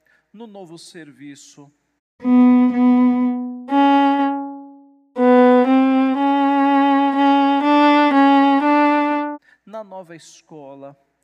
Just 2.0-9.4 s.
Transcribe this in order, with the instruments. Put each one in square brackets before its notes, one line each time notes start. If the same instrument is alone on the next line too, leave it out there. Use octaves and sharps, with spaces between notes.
[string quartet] B3
B3
C#4
B3
C4
C#4
C#4
D4
C#4
D4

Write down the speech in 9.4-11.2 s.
na nova escola,